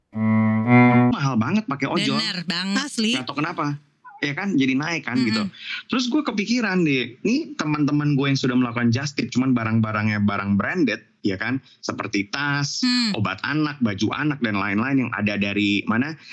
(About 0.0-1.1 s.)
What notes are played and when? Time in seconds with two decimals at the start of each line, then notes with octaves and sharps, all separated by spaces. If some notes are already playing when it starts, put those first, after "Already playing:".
0.17 A2
0.67 B2